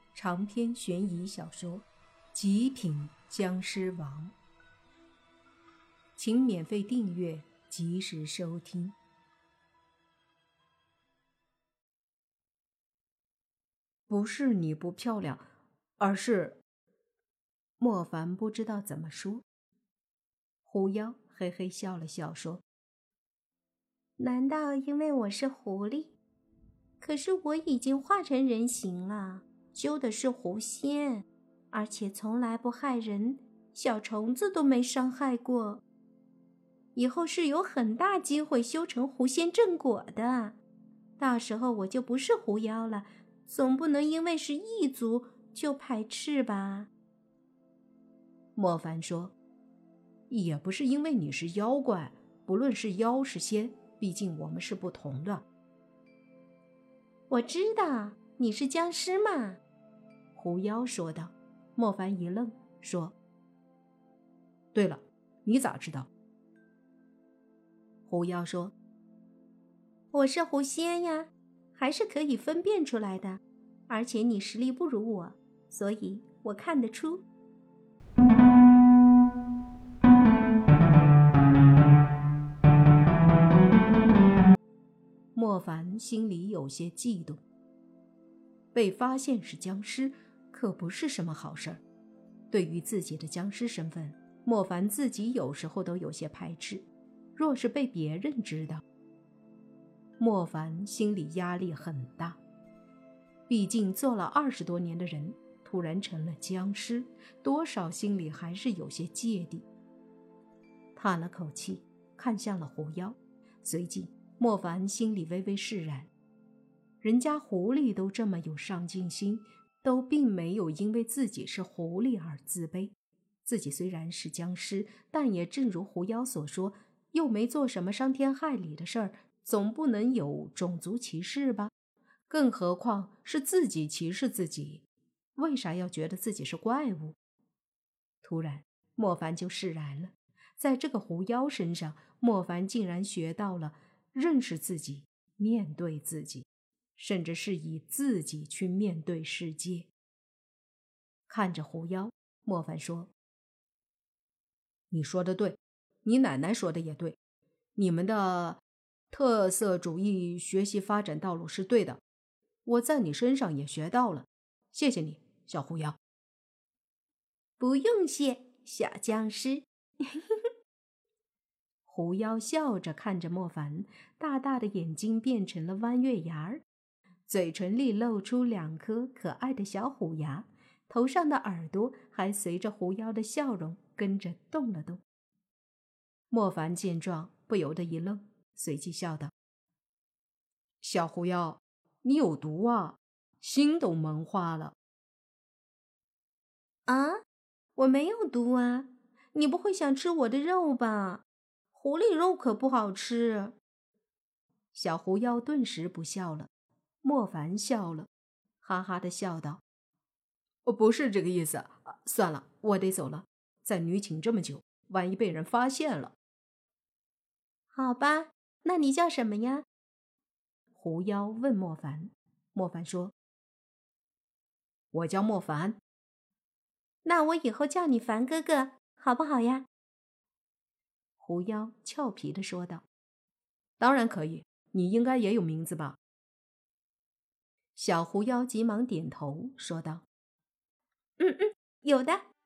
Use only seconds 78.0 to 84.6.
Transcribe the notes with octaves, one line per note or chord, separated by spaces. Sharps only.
B3
A3
B3
B3
A3
D3
E3
D3
C#3
C#3
D3
D3
D3
E3
E3
F#3
A3
A3
A3
G3
F#3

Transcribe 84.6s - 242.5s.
莫凡心里有些悸动。被发现是僵尸，可不是什么好事儿。对于自己的僵尸身份，莫凡自己有时候都有些排斥。若是被别人知道，莫凡心里压力很大。毕竟做了二十多年的人，突然成了僵尸，多少心里还是有些芥蒂。叹了口气，看向了狐妖，随即莫凡心里微微释然。人家狐狸都这么有上进心。都并没有因为自己是狐狸而自卑。自己虽然是僵尸，但也正如狐妖所说，又没做什么伤天害理的事儿，总不能有种族歧视吧？更何况是自己歧视自己，为啥要觉得自己是怪物？突然，莫凡就释然了。在这个狐妖身上，莫凡竟然学到了认识自己，面对自己。甚至是以自己去面对世界。看着狐妖，莫凡说：“你说的对，你奶奶说的也对，你们的特色主义学习发展道路是对的，我在你身上也学到了，谢谢你，小狐妖。”不用谢，小僵尸。狐妖笑着看着莫凡，大大的眼睛变成了弯月牙儿。嘴唇里露出两颗可爱的小虎牙，头上的耳朵还随着狐妖的笑容跟着动了动。莫凡见状，不由得一愣，随即笑道：“小狐妖，你有毒啊，心都萌化了。”“啊，我没有毒啊，你不会想吃我的肉吧？狐狸肉可不好吃。”小狐妖顿时不笑了。莫凡笑了，哈哈的笑道：“我不是这个意思，算了，我得走了。在女寝这么久，万一被人发现了……好吧，那你叫什么呀？”狐妖问莫凡。莫凡说：“我叫莫凡。”那我以后叫你凡哥哥，好不好呀？”狐妖俏皮的说道：“当然可以，你应该也有名字吧？”小狐妖急忙点头说道：“嗯嗯，有的。